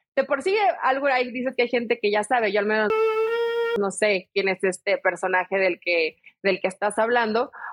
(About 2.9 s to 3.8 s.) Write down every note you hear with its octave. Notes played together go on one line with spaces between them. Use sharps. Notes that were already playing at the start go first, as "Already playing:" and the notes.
Already playing: A4
A#4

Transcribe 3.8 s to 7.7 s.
no sé quién es este personaje del que, del que estás hablando,